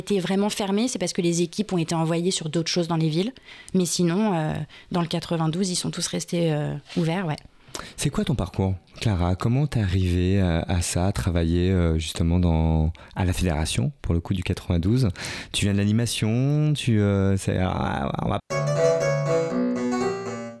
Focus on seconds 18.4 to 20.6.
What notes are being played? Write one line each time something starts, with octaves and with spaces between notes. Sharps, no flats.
D2 C#5
D5
C#3 E3
D5
D2 C#5
C#3 E3
B1
B2
F#4
A#1 G4
A#2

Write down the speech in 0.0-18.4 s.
été vraiment fermés, c'est parce que les équipes ont été envoyées sur d'autres choses dans les villes. Mais sinon, euh, dans le 92, ils sont tous restés ouverts, ouais. C'est quoi ton parcours, Clara? Comment t'es arrivée à, à ça, à travailler euh, justement dans, à la fédération, pour le coup du 92 Tu viens de l'animation, tu, euh, ah, on va